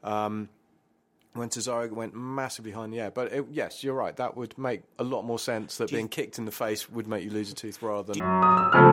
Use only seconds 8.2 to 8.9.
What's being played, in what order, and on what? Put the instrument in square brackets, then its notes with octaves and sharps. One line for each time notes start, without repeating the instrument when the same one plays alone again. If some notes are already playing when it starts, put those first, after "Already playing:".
Already playing: [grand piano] F#2
D#6
E6
C#3 F3 A3 F6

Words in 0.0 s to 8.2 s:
Um, when Cesaro went massively high in the air, but it, yes, you're right. That would make a lot more sense. That being kicked in the face would make you lose a tooth rather than Do